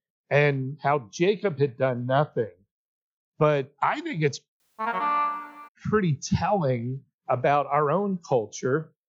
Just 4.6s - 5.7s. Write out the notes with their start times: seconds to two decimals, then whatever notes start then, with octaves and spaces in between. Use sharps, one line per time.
4.79 A3
4.86 A#3
4.93 F#3
4.99 D4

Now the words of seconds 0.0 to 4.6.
and how Jacob had done nothing. But I think it's